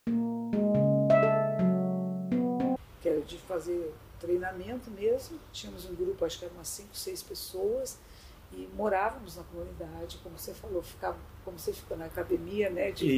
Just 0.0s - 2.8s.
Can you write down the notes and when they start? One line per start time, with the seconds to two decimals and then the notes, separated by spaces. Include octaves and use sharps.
0.07 A#3
0.53 G#3
0.75 C#3
1.10 E5
1.23 A4
1.59 F#3
2.32 B3
2.60 C4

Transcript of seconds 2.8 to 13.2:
que era de fazer treinamento mesmo. Tínhamos um grupo, acho que eram umas cinco, seis pessoas. E morávamos na comunidade, como você falou, ficava, como você ficou na academia né, de